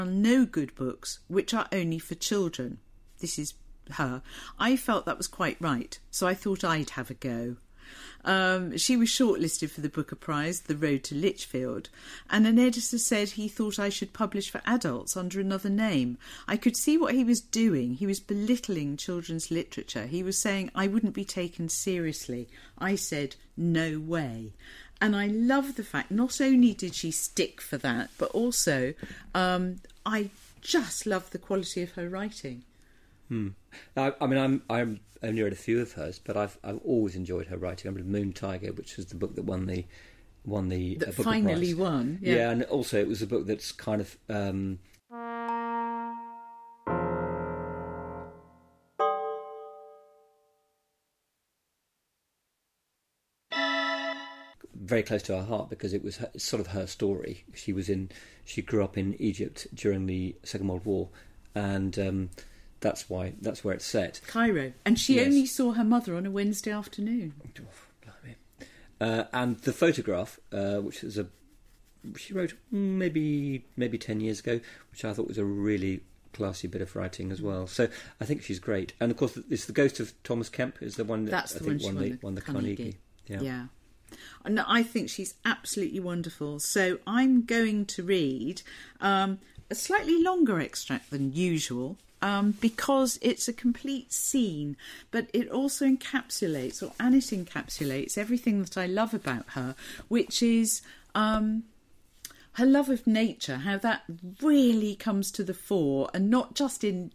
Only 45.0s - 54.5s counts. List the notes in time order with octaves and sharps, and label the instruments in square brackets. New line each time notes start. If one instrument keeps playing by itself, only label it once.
[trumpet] A#3
[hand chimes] A#5
[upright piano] E1 F3
[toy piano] A4 D5 G5 C6 D#6
[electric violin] C#4 B5 [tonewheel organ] E5 A6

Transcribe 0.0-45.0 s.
no good books which are only for children. This is her. I felt that was quite right, so I thought I'd have a go. Um, she was shortlisted for the Booker Prize, The Road to Lichfield, and an editor said he thought I should publish for adults under another name. I could see what he was doing. He was belittling children's literature. He was saying I wouldn't be taken seriously. I said, no way. And I love the fact not only did she stick for that, but also um, I just love the quality of her writing. I, I mean, I'm I'm only read a few of hers, but I've I've always enjoyed her writing. I read Moon Tiger, which was the book that won the won the That uh, finally won, yeah. and also it was a book that's kind of um,